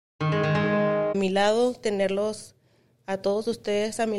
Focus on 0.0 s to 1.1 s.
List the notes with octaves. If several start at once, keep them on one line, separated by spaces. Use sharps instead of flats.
D#3
G#3
D#3
G#3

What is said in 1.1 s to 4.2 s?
mi lado, tenerlos a todos ustedes a mi